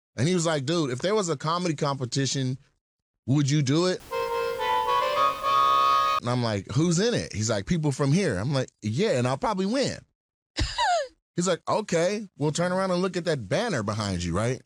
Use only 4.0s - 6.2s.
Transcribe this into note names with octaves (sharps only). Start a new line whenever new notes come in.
A#4 C5
A#4 C5
A4 B4
B4 C#5
C5 D5
C#5 D#5
C#5 D#5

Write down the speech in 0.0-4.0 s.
And he was like, dude, if there was a comedy competition, would you do it?